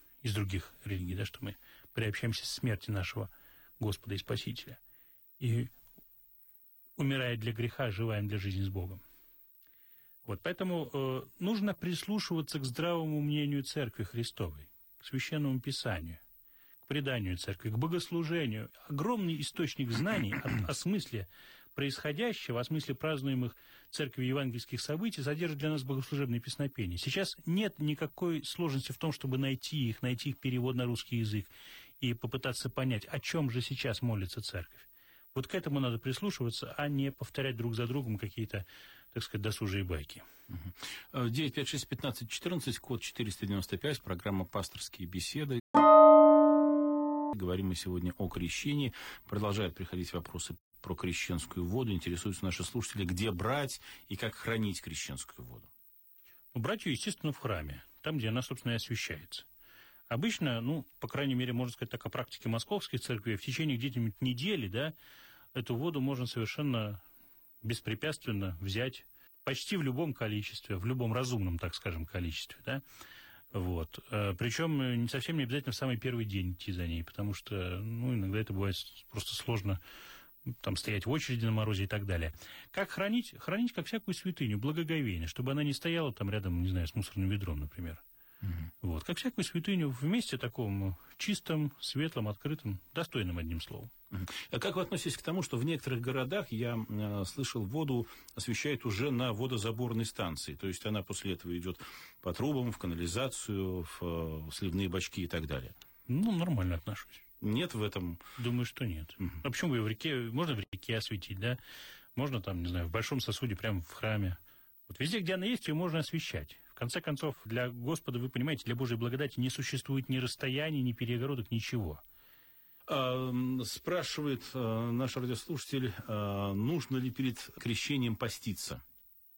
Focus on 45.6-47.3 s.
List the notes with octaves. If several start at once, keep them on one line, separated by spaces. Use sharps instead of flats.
D4 D#5 C6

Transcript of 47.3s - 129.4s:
Говорим мы сегодня о крещении. Продолжают приходить вопросы про крещенскую воду. Интересуются наши слушатели, где брать и как хранить крещенскую воду. Ну, брать ее, естественно, в храме, там, где она, собственно, и освящается. Обычно, ну, по крайней мере, можно сказать так о практике московских церквей, в течение где-нибудь недели, да, эту воду можно совершенно беспрепятственно взять почти в любом количестве, в любом разумном, так скажем, количестве, да, вот. Э, Причем не совсем не обязательно в самый первый день идти за ней, потому что, ну, иногда это бывает просто сложно там стоять в очереди на морозе и так далее. Как хранить? Хранить как всякую святыню, благоговейно, чтобы она не стояла там рядом, не знаю, с мусорным ведром, например. Угу. Вот, как всякую святыню в месте таком чистом, светлом, открытом, достойным, одним словом. А как вы относитесь к тому, что в некоторых городах, я э, слышал, воду освещают уже на водозаборной станции, то есть она после этого идет по трубам, в канализацию, в, в сливные бачки и так далее? Ну, нормально отношусь. Нет в этом? Думаю, что нет. Угу. А почему ее в реке? Можно в реке осветить, да? Можно там, не знаю, в большом сосуде, прямо в храме. Вот везде, где она есть, ее можно освещать. В конце концов, для Господа, вы понимаете, для Божьей благодати не существует ни расстояний, ни перегородок, ничего. А, спрашивает а, наш радиослушатель, а, нужно ли перед крещением поститься?